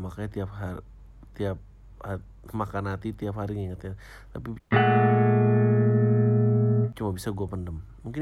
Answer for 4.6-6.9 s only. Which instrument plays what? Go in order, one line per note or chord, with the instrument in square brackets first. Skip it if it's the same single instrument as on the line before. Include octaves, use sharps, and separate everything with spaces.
[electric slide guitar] A#2 G#3 A3 F#5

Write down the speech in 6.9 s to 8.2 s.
cuma bisa gue pendem. Mungkin